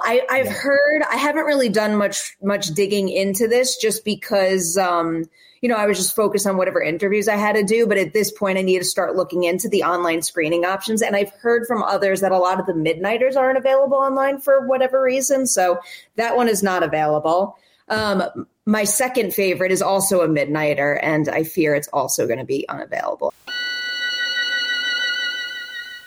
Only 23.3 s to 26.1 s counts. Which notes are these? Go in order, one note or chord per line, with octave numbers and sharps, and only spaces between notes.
F#6 B6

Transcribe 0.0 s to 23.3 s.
I, I've yeah. heard. I haven't really done much much digging into this just because. Um, you know, I was just focused on whatever interviews I had to do. But at this point, I need to start looking into the online screening options. And I've heard from others that a lot of the midnighters aren't available online for whatever reason. So that one is not available. Um, my second favorite is also a midnighter, and I fear it's also going to be unavailable.